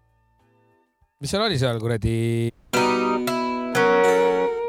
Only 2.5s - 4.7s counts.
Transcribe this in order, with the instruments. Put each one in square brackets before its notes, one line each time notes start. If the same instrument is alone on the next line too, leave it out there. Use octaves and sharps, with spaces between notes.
[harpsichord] B2 B3 [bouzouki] G3 D#4
[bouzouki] E4
[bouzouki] F#3 C#4 [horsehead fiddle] A#4
[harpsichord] F#4 A4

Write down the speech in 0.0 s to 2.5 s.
mis seal oli seal kuradi?